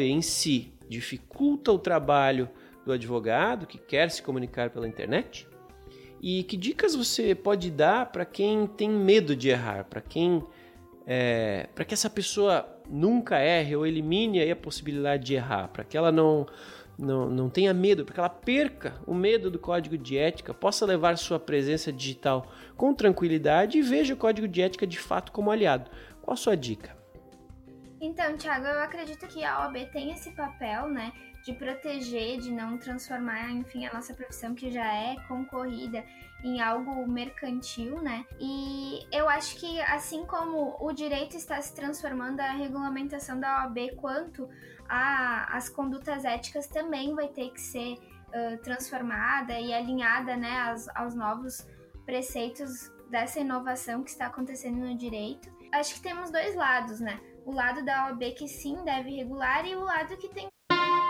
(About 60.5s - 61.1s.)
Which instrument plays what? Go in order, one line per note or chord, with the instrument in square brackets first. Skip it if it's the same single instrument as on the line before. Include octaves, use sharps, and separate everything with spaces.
[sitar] F4